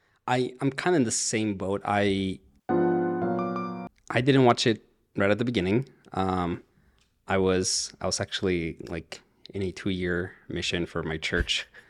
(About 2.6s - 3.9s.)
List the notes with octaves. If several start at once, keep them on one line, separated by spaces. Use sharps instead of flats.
G#2 F3 B3 D4 F4 F#5
A#2 F#3 B3 F5
D6
D6